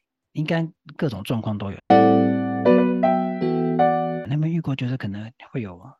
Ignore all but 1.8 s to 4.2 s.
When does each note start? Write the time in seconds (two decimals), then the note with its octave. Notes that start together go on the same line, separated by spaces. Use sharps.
1.90 A2 G3 C4 E4 A4 D5 F#5
2.65 F#3 B3 F#4 B4 D5
2.78 B4
3.03 E5 G5
3.41 E3 B3 F#4 A4
3.79 D5 F#5